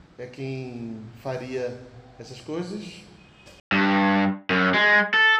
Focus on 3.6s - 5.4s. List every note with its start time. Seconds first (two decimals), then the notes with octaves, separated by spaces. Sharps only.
3.72 G2
4.50 F#2
4.74 G#3
5.14 A4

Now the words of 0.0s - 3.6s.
é quem faria essas coisas.